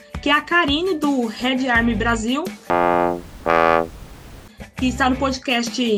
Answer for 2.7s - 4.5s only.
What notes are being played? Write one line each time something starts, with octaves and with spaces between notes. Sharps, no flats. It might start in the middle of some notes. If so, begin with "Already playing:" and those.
Already playing: F2
E2